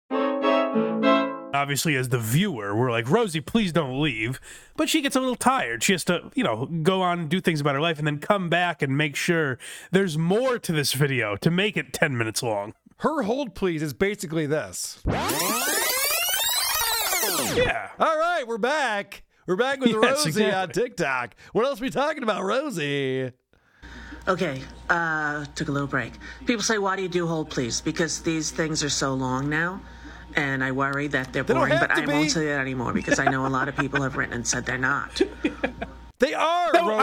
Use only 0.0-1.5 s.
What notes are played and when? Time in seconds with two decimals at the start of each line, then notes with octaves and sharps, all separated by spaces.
0.10 C4 D#4 A4 C#5
0.41 C4 D#4 G#4 C#5 E5
0.72 E3 A3 C#4
1.03 C#4 E4 C5 E5